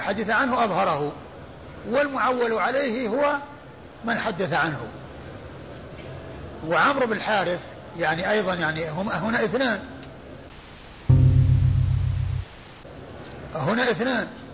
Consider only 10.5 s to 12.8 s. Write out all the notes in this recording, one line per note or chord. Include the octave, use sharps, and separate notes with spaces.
F#1 B1 C3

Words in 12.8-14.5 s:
هنا اثنان